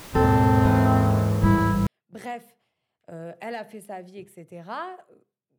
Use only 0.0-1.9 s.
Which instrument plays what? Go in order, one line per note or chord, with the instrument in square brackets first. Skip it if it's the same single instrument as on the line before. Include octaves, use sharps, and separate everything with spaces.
[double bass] D#2 G#2 [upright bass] B2 F4 [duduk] C4 [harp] A4
[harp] E3 [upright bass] C#4
[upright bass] A1 G3 [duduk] E4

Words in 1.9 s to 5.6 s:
Bref, euh, elle a fait sa vie, etc. euh,